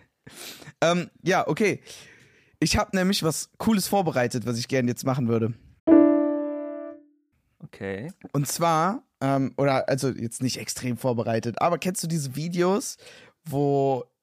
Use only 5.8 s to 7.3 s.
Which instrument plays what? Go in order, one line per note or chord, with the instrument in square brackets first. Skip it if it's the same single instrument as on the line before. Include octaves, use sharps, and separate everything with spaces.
[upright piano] D4 E4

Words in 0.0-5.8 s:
Ähm, ja, okay. Ich habe nämlich was Cooles vorbereitet, was ich gerne jetzt machen würde.